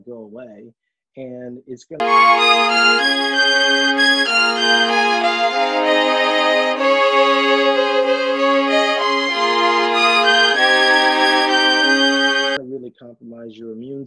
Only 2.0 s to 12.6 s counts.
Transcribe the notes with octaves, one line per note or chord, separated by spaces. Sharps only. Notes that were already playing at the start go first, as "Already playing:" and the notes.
Already playing: A#3 F4 G#4
C#6
D#6
F6
C#4 G#4 G#6
G6
G#6
A#3 F4 G#4 F6
G6
G#5
F5
C4 D#4 G#4
D#5
C#4 G#4 C#5
C5
C#4 G#4 C5
C#5
D#5
C6
A#3 F4 G#4
D#6
G6
C4 D#4 G4 G#6
G#6
G6
C#4 G#4